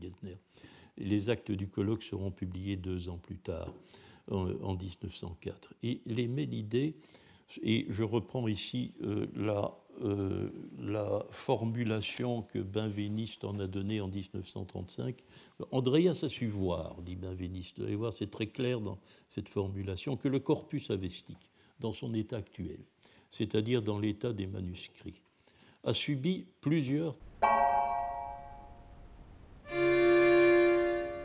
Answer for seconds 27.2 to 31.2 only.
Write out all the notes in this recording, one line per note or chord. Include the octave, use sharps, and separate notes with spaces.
C#5 F5 G#5 A#5 C#6
C#3 F4 D5